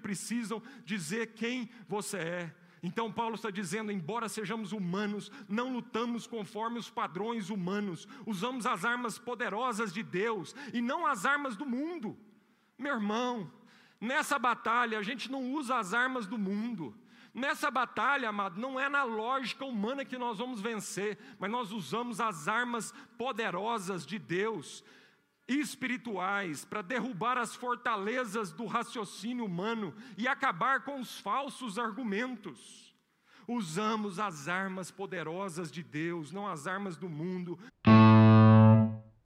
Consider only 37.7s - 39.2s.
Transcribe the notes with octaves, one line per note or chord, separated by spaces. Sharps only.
A2